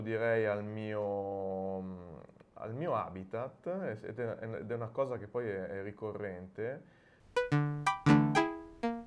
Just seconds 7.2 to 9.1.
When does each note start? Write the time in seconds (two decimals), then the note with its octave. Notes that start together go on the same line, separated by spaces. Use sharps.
7.36 B4
7.52 D3
7.86 G5 B5 D6
8.06 D3 E3 A3 D4
8.35 E4 G#4 G5
8.83 A#3